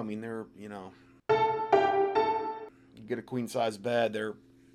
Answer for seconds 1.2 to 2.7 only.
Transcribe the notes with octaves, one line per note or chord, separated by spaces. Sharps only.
A4 A5
G4 G5
A4 A5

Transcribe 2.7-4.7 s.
you get a queen size bed, they're